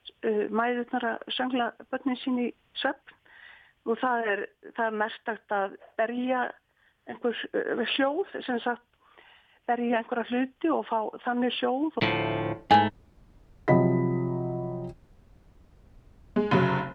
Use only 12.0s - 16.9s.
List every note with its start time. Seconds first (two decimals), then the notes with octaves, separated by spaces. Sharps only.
12.02 D2 A2 F3
12.71 G#2 A3 E4 B4 G#5
13.68 C3 F3 F#3 D#5 B5 B6
16.36 G#3
16.51 F1 C#3 F#3